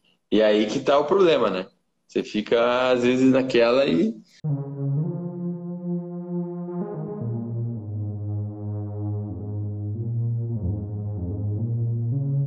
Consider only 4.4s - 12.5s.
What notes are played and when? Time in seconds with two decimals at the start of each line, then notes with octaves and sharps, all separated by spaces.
4.44 D#3
4.49 C#3
4.97 D#3
5.04 F3
6.67 F3
6.81 G#3
6.94 D#3
7.08 G#3
7.21 A#2
7.77 G#2
9.30 F2
9.41 G#2
9.95 A#2
10.49 A#2
10.56 G#2
10.63 F2
10.70 G#2
11.04 G#2
11.17 F2
11.31 G#2
11.58 A#2
12.12 C#3